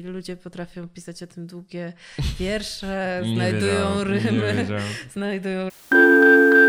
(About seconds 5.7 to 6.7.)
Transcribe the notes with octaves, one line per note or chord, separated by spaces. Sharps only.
C#4 F4 A4 G6
G6
G6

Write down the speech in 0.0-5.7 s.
Ludzie potrafią pisać o tym długie wiersze, znajdują rymy, znajdują